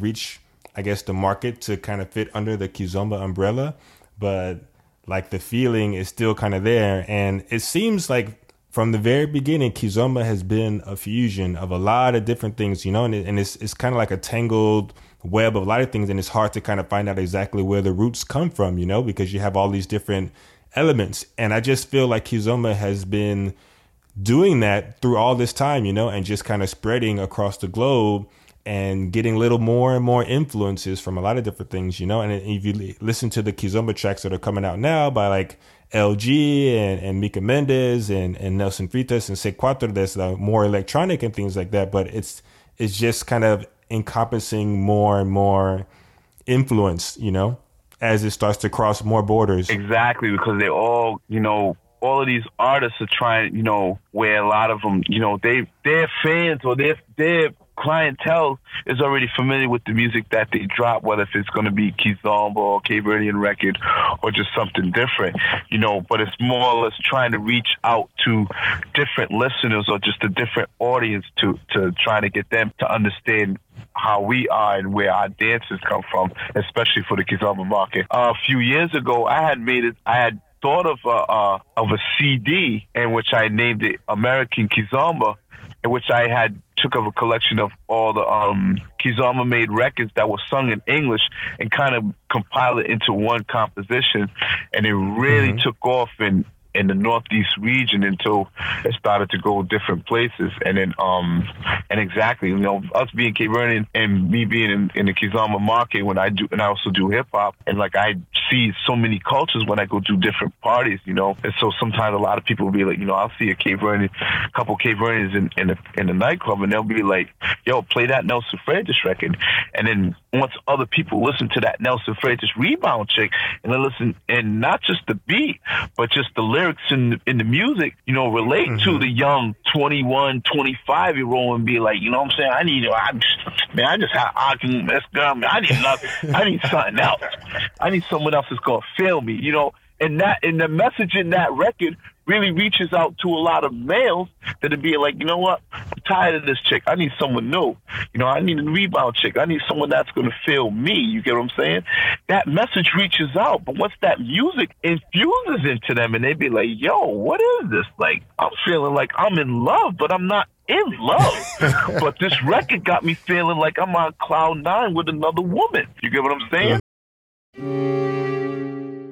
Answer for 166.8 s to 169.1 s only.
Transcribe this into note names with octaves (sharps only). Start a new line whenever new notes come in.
C#3 G4